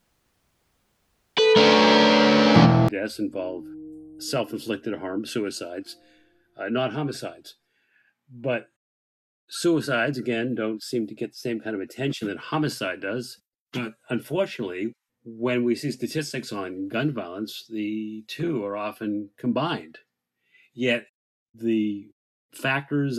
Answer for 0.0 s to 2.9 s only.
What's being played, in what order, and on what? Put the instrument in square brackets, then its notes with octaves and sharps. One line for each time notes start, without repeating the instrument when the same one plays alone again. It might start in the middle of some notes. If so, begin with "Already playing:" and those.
[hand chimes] A4 [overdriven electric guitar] B4
[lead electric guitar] A3 D4 [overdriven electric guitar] C#4 A#4 [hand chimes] B4
[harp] E1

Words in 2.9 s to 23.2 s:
deaths involve self inflicted harm, suicides, uh, not homicides. But Suicides, again, don't seem to get the same kind of attention that homicide does. But unfortunately, when we see statistics on gun violence, the two are often combined. Yet the factors